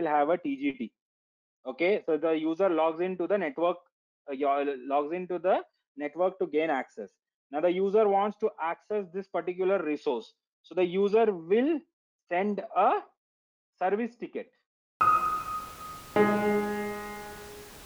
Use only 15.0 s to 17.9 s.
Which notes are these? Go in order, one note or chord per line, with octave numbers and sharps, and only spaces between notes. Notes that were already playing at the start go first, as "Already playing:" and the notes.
D#6
G#3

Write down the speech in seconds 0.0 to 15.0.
have a TGT. Okay, so the user logs into the network, uh, logs into the network to gain access. Now the user wants to access this particular resource. So the user will send a service ticket.